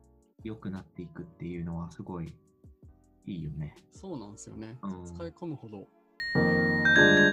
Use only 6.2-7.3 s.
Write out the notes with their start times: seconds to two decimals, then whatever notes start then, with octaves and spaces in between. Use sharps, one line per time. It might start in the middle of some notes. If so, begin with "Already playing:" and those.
Already playing: A#6
6.35 F2 D#3 A#3
6.85 G6
6.96 G2 D3 G#3 D4 F4 G#6
7.17 G#6